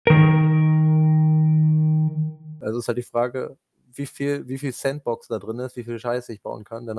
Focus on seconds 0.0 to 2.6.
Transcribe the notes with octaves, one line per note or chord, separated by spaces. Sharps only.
D#3 A#4